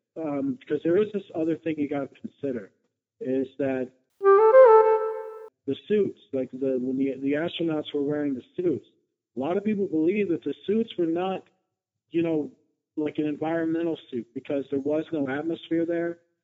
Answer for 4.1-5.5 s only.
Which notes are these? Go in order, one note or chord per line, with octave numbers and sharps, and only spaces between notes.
G4
A4
C5
A4
A4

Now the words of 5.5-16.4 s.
the suits, like the when the, the astronauts were wearing the suits, a lot of people believe that the suits were not, you know, like an environmental suit because there was no atmosphere there,